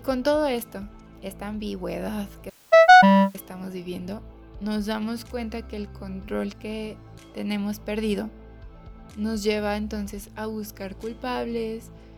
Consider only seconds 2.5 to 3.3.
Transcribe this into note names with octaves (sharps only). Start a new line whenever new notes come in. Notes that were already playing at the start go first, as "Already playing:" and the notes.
E5
F#5
G3